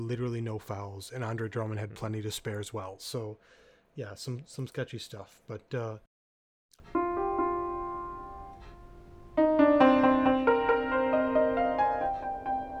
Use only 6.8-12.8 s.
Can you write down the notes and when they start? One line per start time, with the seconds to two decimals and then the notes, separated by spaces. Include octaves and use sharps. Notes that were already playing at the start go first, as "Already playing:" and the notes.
6.95 F4
7.17 G4
7.38 F4
9.37 D#4
9.59 D4
9.80 C4
10.03 C4
10.26 C4
10.47 A#4
10.69 A#4
10.91 C5
11.13 D#5
11.35 D#5
11.57 F5
11.78 G#5
12.01 G5
12.23 G5
12.46 G5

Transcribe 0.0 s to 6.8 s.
literally no fouls and Andre Drummond had plenty to spare as well. So, yeah, some some sketchy stuff. But uh,